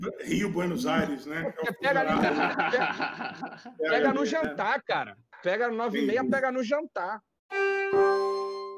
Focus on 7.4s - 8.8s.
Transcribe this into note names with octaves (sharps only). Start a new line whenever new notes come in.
G4
G4 C6